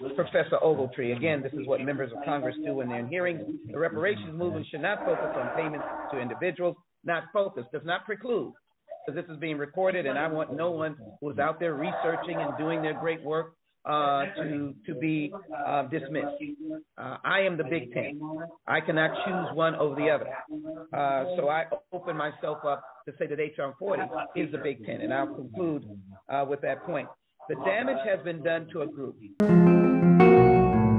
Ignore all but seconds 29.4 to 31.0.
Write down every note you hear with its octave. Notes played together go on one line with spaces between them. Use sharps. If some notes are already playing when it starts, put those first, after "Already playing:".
Already playing: G#3
F3
C4
C4
F3
A#3 F#4
B1
B1
A2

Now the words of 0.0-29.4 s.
Professor Ogletree. Again, this is what members of Congress do when they're in hearings. The reparations movement should not focus on payments to individuals. Not focus, does not preclude. Because this is being recorded, and I want no one who's out there researching and doing their great work uh, to to be uh, dismissed. Uh, I am the Big Tent. I cannot choose one over the other. Uh, so I open myself up to say that HR 40 is the Big Tent, and I'll conclude uh, with that point. The damage has been done to a group,